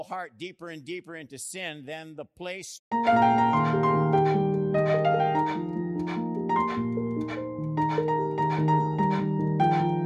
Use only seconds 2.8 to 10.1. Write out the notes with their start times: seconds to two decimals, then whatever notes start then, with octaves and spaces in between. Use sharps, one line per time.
2.91 A#3 A#5
3.07 F5
3.12 A#2 A#5
3.22 G5
3.33 A#3
3.38 A#5
3.52 D#3 C6
3.73 G4
3.83 C6
3.93 D#3
4.13 G4 G5
4.34 G3
4.53 G4
4.74 D#3 D#5
4.89 A#4 D#5
5.05 F5
5.14 A#4
5.20 G5
5.34 D#4 A#5
5.55 F3
5.76 F3
5.96 D#4
6.16 A#3
6.36 G4
6.49 A#5
6.56 A#3 C6
6.76 A#2
6.97 A#4
7.16 D#4
7.37 C5
7.58 D#3
7.77 D#4 A#5
7.98 A#4
8.08 A#5
8.18 G4
8.38 D#3 A#5
8.58 D#3
8.68 A#5
8.79 D#3
8.98 G3 A#5
9.18 D#3
9.39 D#3
9.59 F3 G5
9.80 F3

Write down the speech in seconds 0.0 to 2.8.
heart deeper and deeper into sin, then the place